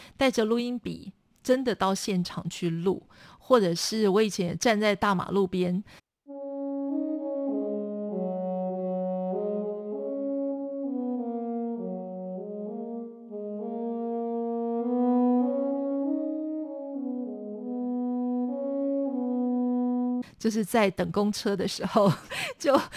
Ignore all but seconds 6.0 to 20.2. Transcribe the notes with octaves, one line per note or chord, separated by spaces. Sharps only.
C#4
D#4
C#4
G#3
F#3
F#3
G#3
G#3
C#4
C#4
B3
A#3
F#3
G#3
A#3
G#3
A#3
B3
C#4
C#4
D#4
C#4
B3
G#3
B3
C#4
B3